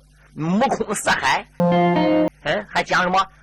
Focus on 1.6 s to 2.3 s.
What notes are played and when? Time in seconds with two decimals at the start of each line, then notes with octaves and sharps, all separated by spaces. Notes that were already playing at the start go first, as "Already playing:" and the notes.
Already playing: F3
1.72 F4
1.96 D#4